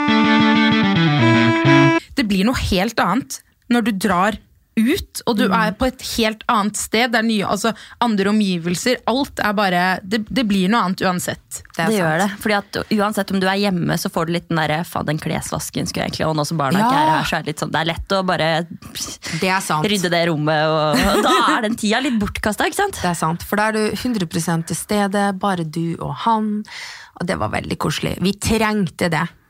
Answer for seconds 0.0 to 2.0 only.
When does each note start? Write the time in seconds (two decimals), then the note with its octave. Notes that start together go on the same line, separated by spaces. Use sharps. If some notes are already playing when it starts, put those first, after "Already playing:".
Already playing: D4
0.09 A3
0.25 A3
0.40 A3
0.56 A3
0.72 A3
0.83 G3
0.96 E3
1.07 D3
1.19 A#2 E4
1.34 A#2
1.66 C#3 E4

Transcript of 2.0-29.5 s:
det blir noe helt annet når du drar ut, og Mm. du er på et helt annet sted. Det er nye, altså andre omgivelser. Alt er bare Det, det blir noe annet uansett. Det Det, gjør det. Fordi at Uansett om du er hjemme, så får du litt den derre faen, den klesvasken skulle jeg egentlig Og nå som barna Ja. ikke er her, så er det litt sånn Det er lett å bare Det sant. rydde det rommet, og, og da er den tida litt bortkasta, ikke sant? Det er sant, for da er du 100 til stede, bare du og han. Og det var veldig koselig. Vi trengte det.